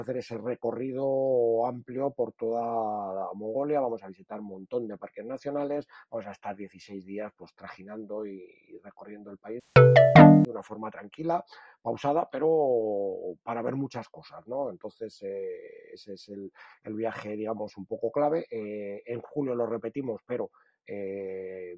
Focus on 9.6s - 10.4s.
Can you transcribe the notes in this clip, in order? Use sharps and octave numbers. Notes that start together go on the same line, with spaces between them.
C3 A4 B4
D5 E5
D#3 G3 B3 D4 D#5 F5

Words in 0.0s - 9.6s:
a hacer ese recorrido amplio por toda Mongolia, vamos a visitar un montón de parques nacionales, vamos a estar 16 días pues trajinando y, recorriendo el país